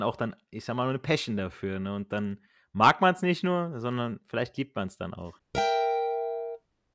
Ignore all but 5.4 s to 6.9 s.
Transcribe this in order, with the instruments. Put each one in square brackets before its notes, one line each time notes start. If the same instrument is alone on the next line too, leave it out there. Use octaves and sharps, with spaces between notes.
[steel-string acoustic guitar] A#4 E5 G5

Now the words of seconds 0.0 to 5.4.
auch dann, ich sag mal, eine Passion dafür. Ne? Und dann mag man es nicht nur, sondern vielleicht liebt man es dann auch.